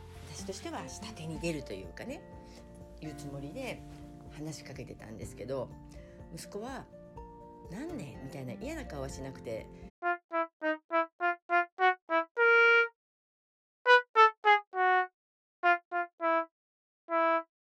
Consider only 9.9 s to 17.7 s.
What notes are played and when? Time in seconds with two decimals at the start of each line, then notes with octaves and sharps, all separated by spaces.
10.03 F4
10.33 E4
10.63 D#4
10.92 E4
11.21 F4
11.51 F4
11.80 F#4
12.10 E4
12.39 A#4
13.87 B4
14.16 A4
14.45 G#4
14.75 F#4
15.64 F4
15.93 F4
16.22 E4
17.11 E4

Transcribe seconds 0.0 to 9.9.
私としては下手に出るというかね言うつもりで話しかけてたんですけど息子は「何ね?」みたいな嫌な顔はしなくて